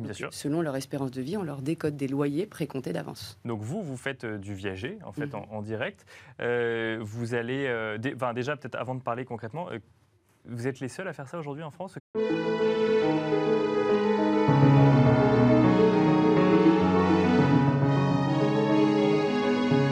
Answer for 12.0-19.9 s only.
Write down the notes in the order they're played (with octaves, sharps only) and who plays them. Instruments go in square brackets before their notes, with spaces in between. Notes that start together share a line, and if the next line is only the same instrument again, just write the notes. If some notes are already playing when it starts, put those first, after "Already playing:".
[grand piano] A3 [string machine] B4
[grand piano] E3
A3
[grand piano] A3 [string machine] A4
[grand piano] A3
A3
[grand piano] D#3 [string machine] B4
[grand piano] D#3
G#4
A3
G#4
G#4
G#3
A4
D#4
[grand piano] A4 [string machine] B4
[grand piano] C#3
C#3
[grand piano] C#2 [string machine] A4
[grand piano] B2
C#2
G#3
B2
D#4
[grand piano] F#3 [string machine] G#4
[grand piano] A3
D#3
[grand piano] F#3 [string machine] G#4
[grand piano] A3
F#3
[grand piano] E3 [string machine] A4
[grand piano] E3
F#2
[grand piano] F#4 [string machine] B4
[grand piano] E3
B3
C#3
C#3
C#3
[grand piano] C#3 [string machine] D#5
[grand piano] F#3
C#3
[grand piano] D#3 [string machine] C#5
[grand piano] G#3
A4
[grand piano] D#4 [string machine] G#4
[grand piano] G#3
D#3
G#3
B3
B3
B3
C#3